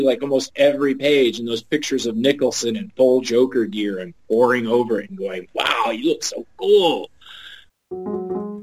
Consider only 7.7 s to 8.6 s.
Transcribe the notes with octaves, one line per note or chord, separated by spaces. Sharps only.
F#3
G#3
F#3
F#3
G#3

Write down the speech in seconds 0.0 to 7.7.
like almost every page and those pictures of Nicholson in full Joker gear and poring over it and going, "Wow, you look so cool."